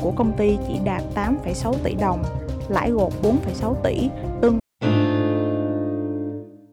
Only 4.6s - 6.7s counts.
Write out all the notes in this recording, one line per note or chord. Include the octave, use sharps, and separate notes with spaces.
G#2 A3 D4 D#4 F4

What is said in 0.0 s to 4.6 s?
của công ty chỉ đạt 8,6 tỷ đồng, lãi gột 4,6 tỷ, tương